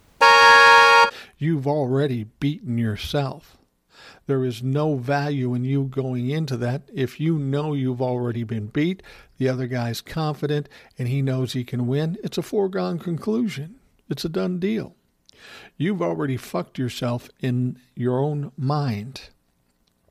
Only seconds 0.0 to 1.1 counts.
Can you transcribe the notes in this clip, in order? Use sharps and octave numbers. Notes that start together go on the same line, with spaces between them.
A#4 C#5 G#5 A#5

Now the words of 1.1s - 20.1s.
You've already beaten yourself. There is no value in you going into that if you know you've already been beat, the other guy's confident, and he knows he can win. It's a foregone conclusion. It's a done deal. You've already fucked yourself in your own mind.